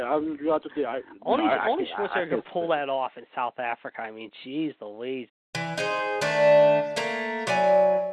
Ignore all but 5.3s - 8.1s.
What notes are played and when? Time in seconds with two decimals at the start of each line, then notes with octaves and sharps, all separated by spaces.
5.55 E3
5.78 D#4 G#4 C5
6.21 D#3 A3 D4
6.96 A3 A#3 A#5
7.47 F#3 E4 D5 G#5